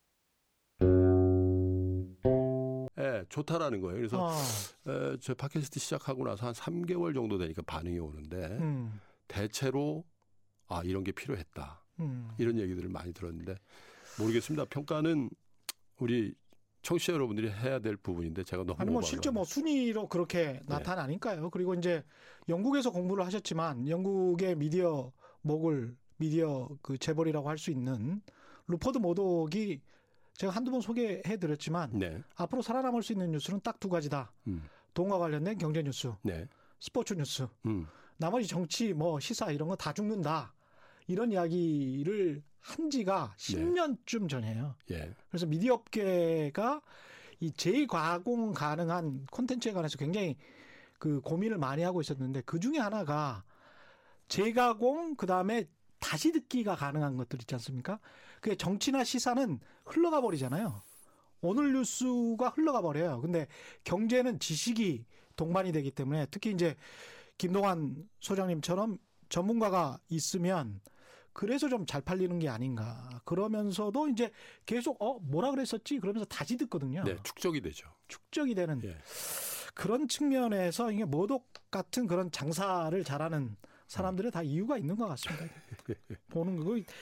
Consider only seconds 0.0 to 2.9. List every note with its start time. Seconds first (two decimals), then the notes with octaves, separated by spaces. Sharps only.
0.81 F#2
2.25 C3